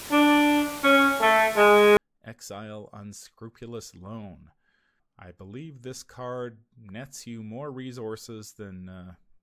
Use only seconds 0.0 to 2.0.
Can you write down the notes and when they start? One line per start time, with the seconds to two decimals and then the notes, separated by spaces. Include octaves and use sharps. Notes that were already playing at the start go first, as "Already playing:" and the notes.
0.11 D4
0.83 C#4
1.20 A3
1.56 G#3